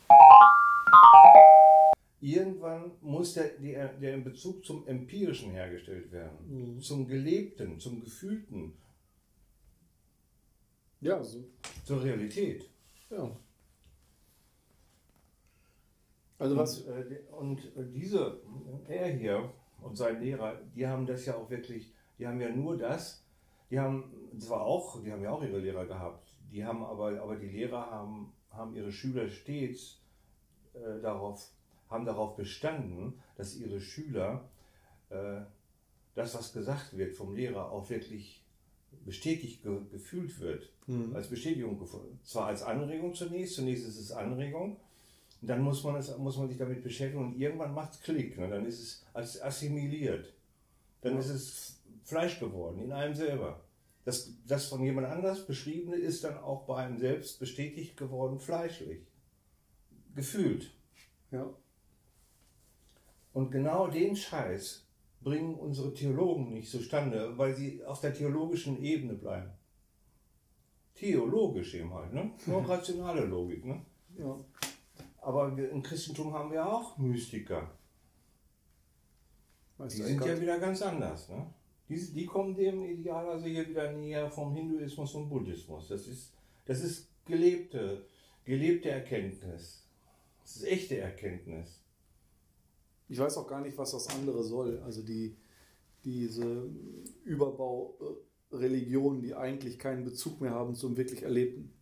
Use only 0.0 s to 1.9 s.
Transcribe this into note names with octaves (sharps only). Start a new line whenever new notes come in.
F5 G#5
G5 A#5
G#5 C6
D6 F6
F6
C6 D#6
A#5 D6
G5 A#5
F5 G#5
D#5 G5